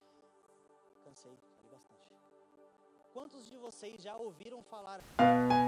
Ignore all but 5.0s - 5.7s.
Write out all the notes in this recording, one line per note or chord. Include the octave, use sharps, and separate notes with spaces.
B2 B3 F5
G#5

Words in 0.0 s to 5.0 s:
Cansei, falei bastante. Quantos de vocês já ouviram falar